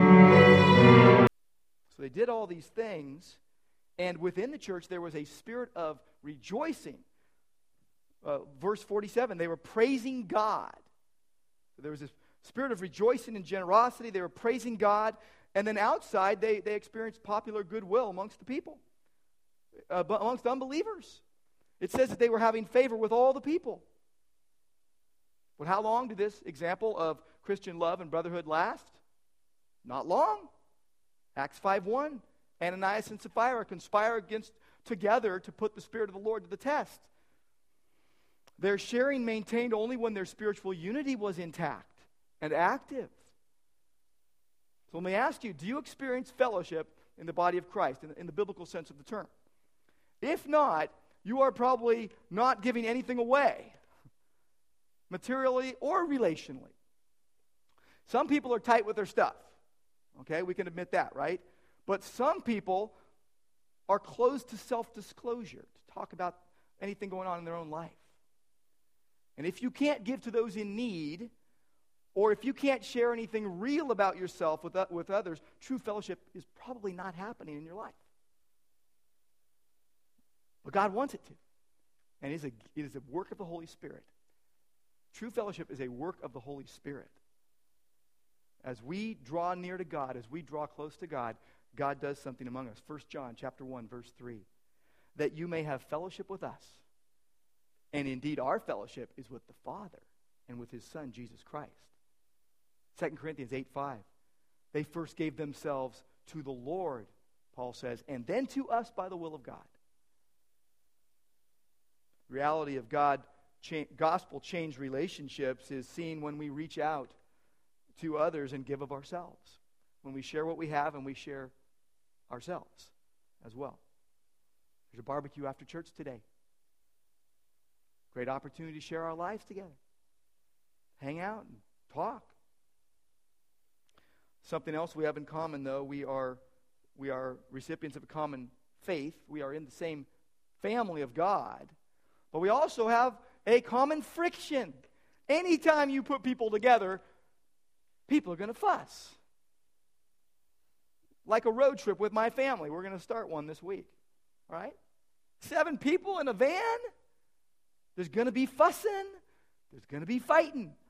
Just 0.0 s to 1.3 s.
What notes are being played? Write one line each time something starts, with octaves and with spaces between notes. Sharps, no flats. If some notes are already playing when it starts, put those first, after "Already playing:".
Already playing: G2 D3 F#3
B4
B2 G3 A#3